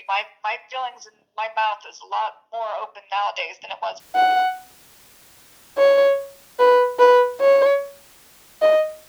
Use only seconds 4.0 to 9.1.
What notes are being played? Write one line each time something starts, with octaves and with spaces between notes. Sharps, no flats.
F#5
C#5
B4
B4
C#5
D#5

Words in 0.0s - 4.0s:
my my feelings in my mouth is a lot more open nowadays than it was